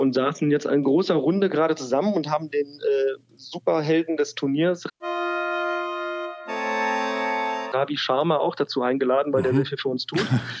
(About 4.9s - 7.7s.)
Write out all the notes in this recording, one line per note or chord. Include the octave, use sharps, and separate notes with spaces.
F4 D#5
A3 C4 C#5 A5 A#5 D#6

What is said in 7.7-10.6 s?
Ravi Sharma, auch dazu eingeladen, weil mhm. der sehr viel für uns tut.